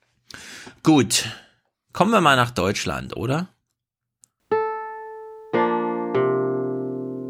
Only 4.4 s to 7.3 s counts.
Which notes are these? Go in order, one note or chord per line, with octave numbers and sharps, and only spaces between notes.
A4
F3 A#3 D4
C3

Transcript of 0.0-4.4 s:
Gut. Kommen wir mal nach Deutschland, oder?